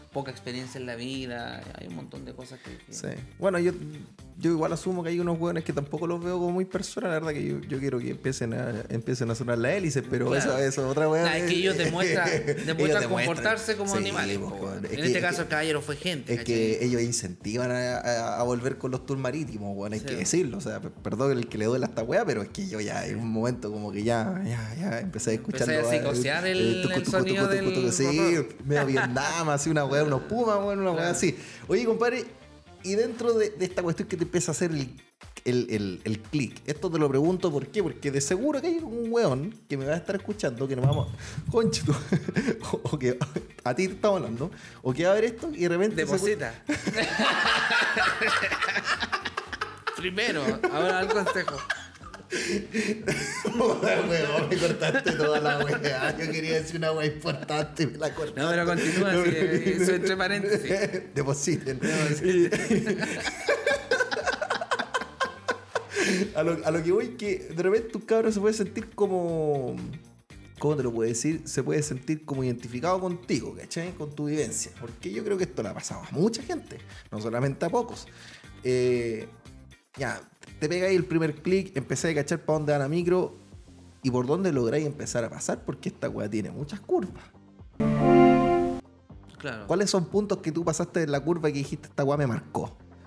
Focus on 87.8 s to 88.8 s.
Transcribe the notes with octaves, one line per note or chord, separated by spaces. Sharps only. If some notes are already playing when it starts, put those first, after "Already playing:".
Already playing: D3 A3
C4 F4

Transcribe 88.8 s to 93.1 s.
Claro. ¿Cuáles son puntos que tú pasaste en la curva y que dijiste, esta weá me marcó?